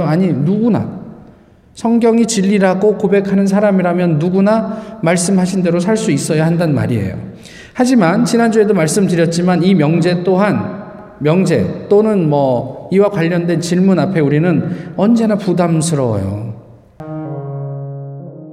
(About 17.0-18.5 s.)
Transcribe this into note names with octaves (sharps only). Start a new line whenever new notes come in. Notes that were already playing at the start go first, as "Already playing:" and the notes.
Already playing: D#3
C#3
F3
D#3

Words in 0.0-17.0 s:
아니 누구나 성경이 진리라고 고백하는 사람이라면 누구나 말씀하신 대로 살 수 있어야 한단 말이에요. 하지만 지난주에도 말씀드렸지만 이 명제 또한 명제 또는 뭐 이와 관련된 질문 앞에 우리는 언제나 부담스러워요.